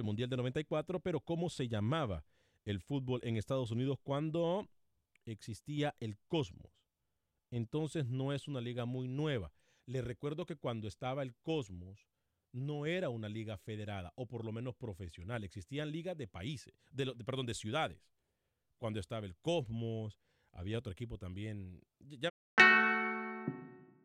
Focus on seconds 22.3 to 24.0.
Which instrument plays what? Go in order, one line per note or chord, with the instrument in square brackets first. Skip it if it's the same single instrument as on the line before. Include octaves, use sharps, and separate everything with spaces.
[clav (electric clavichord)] A3 F#4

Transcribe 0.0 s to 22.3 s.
Mundial de 94, pero ¿cómo se llamaba el fútbol en Estados Unidos cuando existía el Cosmos? Entonces no es una liga muy nueva. Le recuerdo que cuando estaba el Cosmos no era una liga federada o por lo menos profesional. Existían ligas de países, de, perdón, de ciudades. Cuando estaba el Cosmos, había otro equipo también. Ya